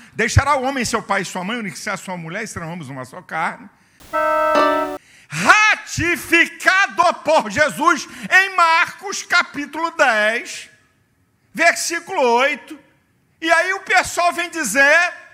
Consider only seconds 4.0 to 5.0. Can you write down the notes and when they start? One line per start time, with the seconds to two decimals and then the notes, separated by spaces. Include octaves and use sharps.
4.13 D#4 E5
4.55 D4 F#4 D5